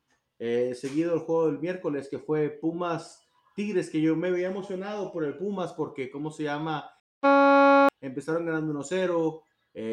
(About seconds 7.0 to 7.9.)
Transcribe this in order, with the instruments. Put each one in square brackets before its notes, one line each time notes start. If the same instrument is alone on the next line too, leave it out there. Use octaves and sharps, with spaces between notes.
[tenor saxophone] C#4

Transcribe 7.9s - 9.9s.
Empezaron ganando 1-0.